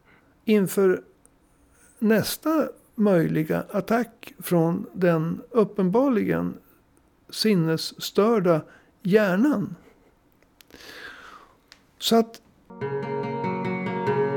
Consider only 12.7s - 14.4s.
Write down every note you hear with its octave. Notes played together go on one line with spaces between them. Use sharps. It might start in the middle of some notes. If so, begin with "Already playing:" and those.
Already playing: F#3 A#3
C#3
A#3
A#3
F#3
F#3
A#3
C#3